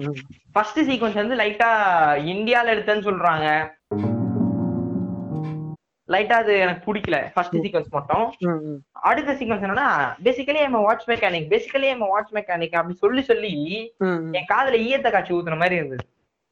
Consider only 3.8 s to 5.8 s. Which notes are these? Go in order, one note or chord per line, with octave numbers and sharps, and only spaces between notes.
G#2
A#2
F#2
G#2
F#2
F2
F2
F#2
D#3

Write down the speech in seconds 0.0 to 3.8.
ஃபர்ஸ்ட் சீக்வன்ஸ் வந்து லைட்டா இந்தியால எடுத்தேன்னு சொல்றாங்க.